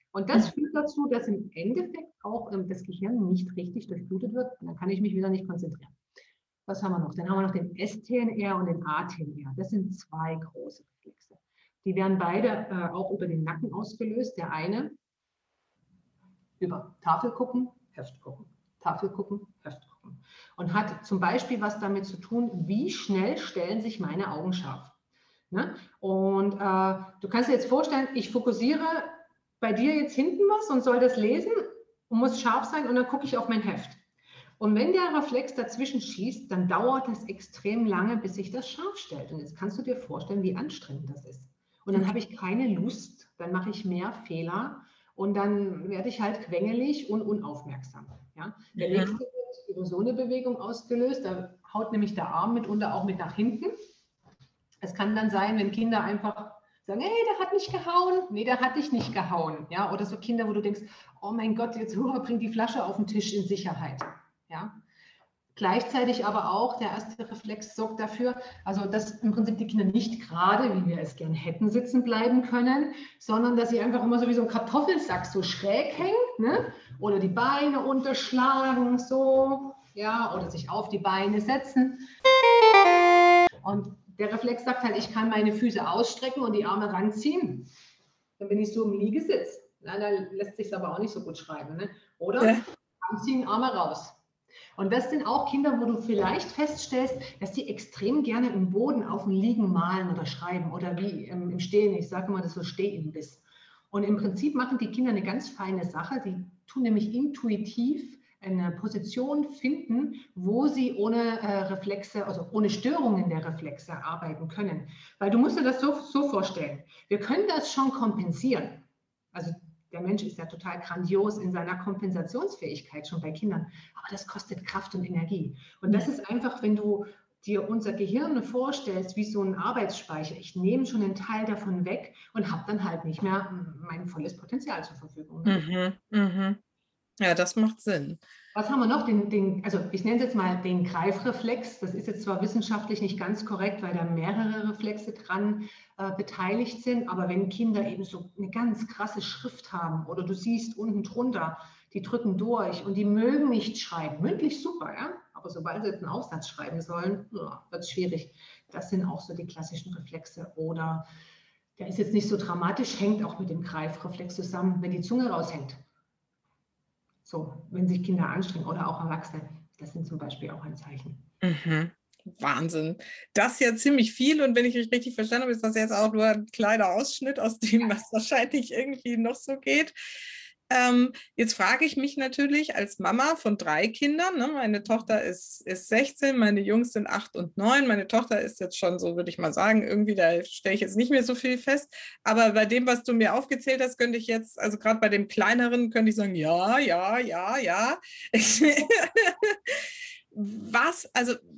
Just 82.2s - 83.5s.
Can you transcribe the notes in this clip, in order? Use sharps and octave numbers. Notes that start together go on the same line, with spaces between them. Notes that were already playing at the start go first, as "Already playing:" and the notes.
C5
A#4
A4
G4
F4